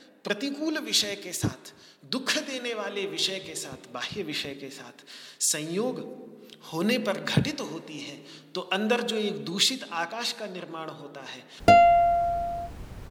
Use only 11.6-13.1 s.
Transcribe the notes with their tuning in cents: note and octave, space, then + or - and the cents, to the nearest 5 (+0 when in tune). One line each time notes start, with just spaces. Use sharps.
F5 -20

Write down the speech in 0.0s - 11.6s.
प्रतिकूल विषय के साथ, दुख देने वाले विषय के साथ, बाह्य विषय के साथ संयोग होने पर घटित होती है तो अंदर जो एक दूषित आकाश का निर्माण होता है,